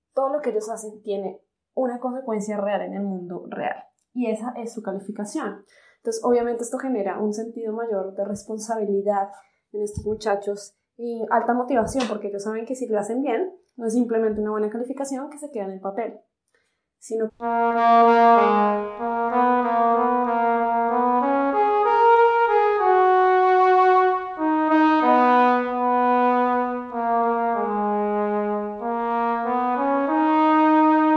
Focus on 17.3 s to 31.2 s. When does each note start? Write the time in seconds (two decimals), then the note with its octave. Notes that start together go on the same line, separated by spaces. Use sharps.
17.41 A#3
17.73 A#3
18.04 A#3
18.36 G#3
18.99 A#3
19.30 B3
19.63 A#3
19.95 B3
20.26 A#3
20.58 A#3
20.89 B3
21.21 C#4
21.52 G#4
21.84 A#4
22.16 A#4
22.48 G#4
22.79 F#4
24.38 D#4
24.70 D#4
25.02 B3
25.64 B3
26.91 A#3
27.24 A#3
27.55 G#3
28.81 A#3
29.44 B3
29.77 C#4
30.08 D#4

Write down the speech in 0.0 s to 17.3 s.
todo lo que ellos hacen tiene una consecuencia real en el mundo real. Y esa es su calificación. Entonces, obviamente esto genera un sentido mayor de responsabilidad en estos muchachos y alta motivación, porque ellos saben que si lo hacen bien, no es simplemente una buena calificación que se queda en el papel sino